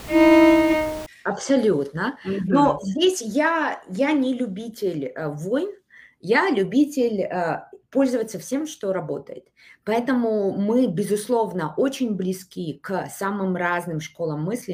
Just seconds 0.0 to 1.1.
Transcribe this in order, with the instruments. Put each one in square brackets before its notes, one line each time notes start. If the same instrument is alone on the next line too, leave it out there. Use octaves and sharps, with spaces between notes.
[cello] D#4 [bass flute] E4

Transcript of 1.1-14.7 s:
Абсолютно. Угу. Но здесь я, я не любитель э, войн, я любитель э, пользоваться всем, что работает. Поэтому мы, безусловно, очень близки к самым разным школам мысли.